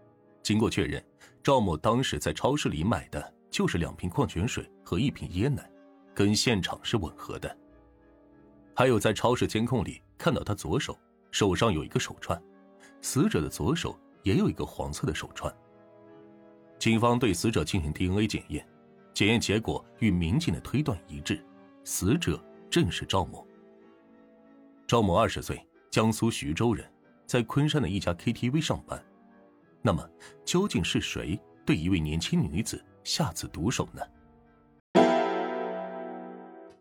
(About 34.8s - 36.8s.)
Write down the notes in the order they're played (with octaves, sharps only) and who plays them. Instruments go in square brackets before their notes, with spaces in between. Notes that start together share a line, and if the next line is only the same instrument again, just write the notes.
[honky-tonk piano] F#3 B3 E4 G4 A4 F5